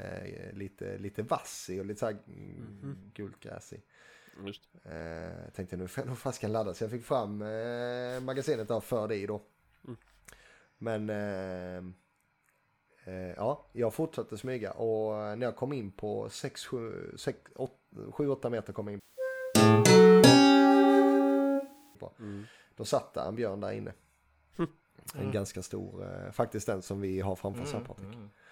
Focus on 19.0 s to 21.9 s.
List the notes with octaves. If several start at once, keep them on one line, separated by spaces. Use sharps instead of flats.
C5
A2 G#4
F#3 A4
C#4 G4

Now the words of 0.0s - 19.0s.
eh, lite, lite vass i och lite så här mm, gult gräs i. Just. Eh, tänkte nu får jag nog ladda så jag fick fram eh, magasinet där för i då. Men eh, eh, ja, jag fortsatte smyga och när jag kom in på 7-8 meter kom jag in